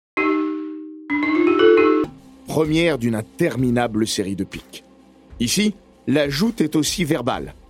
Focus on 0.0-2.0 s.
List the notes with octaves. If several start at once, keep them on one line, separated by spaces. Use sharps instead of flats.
D#4 G4
D4
D#4
F4
G4
F4 A4
D#4 G4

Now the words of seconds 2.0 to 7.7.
Première d'une interminable série de piques. Ici, la joute est aussi verbale,